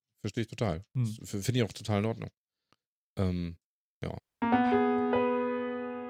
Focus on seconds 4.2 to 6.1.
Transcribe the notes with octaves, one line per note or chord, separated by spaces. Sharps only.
A#3
B3
G#4
B4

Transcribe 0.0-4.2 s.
Verstehe ich total. Hm. Finde ich auch total in Ordnung. Ähm,